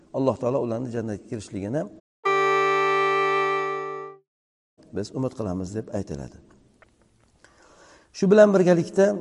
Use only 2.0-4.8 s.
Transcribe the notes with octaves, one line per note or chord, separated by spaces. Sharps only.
D3 G4 A4